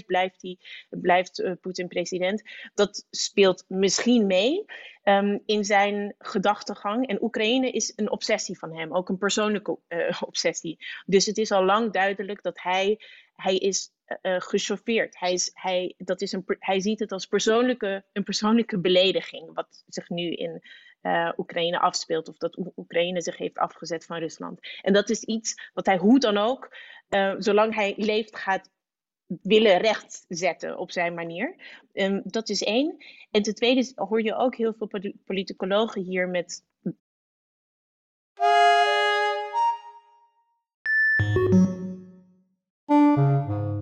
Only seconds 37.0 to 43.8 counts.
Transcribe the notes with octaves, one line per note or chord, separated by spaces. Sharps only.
G#4 F5
D5
A#5
A6
G#2
F#4
F#3
D4
C#3
G#2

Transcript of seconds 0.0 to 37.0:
Blijft, blijft uh, Poetin president? Dat speelt misschien mee um, in zijn gedachtegang. En Oekraïne is een obsessie van hem, ook een persoonlijke uh, obsessie. Dus het is al lang duidelijk dat hij, hij is uh, gechauffeerd. Hij, is, hij, dat is een, hij ziet het als persoonlijke, een persoonlijke belediging, wat zich nu in Oekraïne afspeelt, of dat Oekraïne zich heeft afgezet van Rusland. En dat is iets wat hij hoe dan ook, zolang hij leeft, gaat willen rechtzetten op zijn manier. Um, dat is één. En ten tweede hoor je ook heel veel politicologen hier met